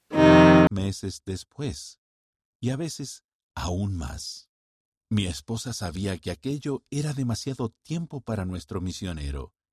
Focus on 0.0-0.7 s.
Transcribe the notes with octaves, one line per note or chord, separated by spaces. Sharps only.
F2 C3 D#3 D#4